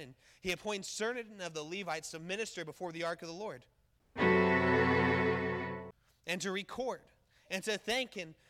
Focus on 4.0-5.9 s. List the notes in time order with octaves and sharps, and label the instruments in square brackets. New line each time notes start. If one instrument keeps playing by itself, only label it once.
[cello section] F#2 C3 F#3 F#4 A4 B4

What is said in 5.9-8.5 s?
and to record and to thank and